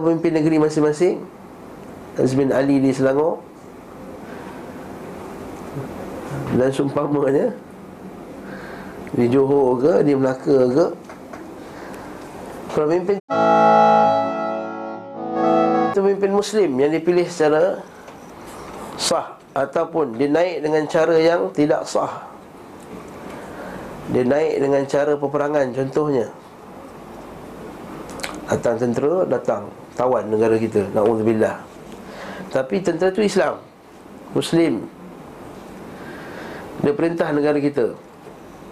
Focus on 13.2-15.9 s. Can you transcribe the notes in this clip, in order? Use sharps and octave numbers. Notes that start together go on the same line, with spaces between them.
A2 E3 C#4 E5
A2 F#3 C#4
A2 E3 B3
C#5
E5
C#5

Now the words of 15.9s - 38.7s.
tu pemimpin Muslim yang dipilih secara sah Ataupun dia naik dengan cara yang tidak sah. Dia naik dengan cara peperangan contohnya. Datang tentera, datang Tawan negara kita, na'udzubillah. Tapi tentera tu Islam. Muslim. Dia perintah negara kita.